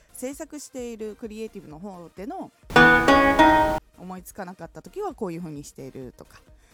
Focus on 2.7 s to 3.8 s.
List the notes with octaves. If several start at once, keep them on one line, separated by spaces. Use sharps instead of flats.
E3 B3
G#3 C#4
A2 D#4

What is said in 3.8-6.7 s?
思いつかなかった時はこういう風にしているとか